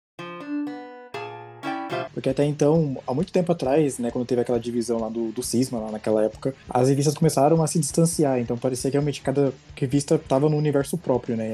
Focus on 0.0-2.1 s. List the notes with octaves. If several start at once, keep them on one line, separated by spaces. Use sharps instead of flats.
F3
D4
B3
A#2 G#4 A5
C#4 E4 D5 G5
B2 F3 G3 F4 C5 E5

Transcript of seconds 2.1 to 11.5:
Porque até então, há muito tempo atrás, né, quando teve aquela divisão lá do, do Cisma, lá naquela época, as revistas começaram a se distanciar. Então parecia que realmente cada revista tava no universo próprio, né?